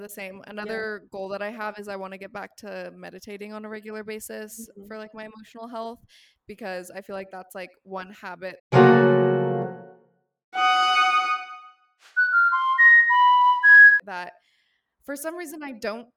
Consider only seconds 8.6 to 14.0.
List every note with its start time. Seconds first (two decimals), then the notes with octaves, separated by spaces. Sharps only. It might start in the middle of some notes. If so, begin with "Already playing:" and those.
8.72 C#3 F3 F#3 A3 A#3 F#4
10.55 F#5 D#6
12.17 F#6
12.32 F6
12.52 C6
12.78 A#6
13.09 B5
13.63 G#6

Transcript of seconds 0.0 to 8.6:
the same. Another goal that I have is I want to get back to meditating on a regular basis Mhm. for like my emotional health because I feel like that's like one habit